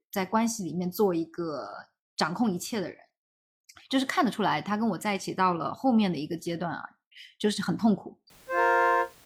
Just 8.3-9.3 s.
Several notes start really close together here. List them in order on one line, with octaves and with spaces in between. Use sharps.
C5 F4 A#4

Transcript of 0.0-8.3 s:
在关系里面做一个掌控一切的人，就是看得出来，他跟我在一起到了后面的一个阶段啊，就是很痛苦。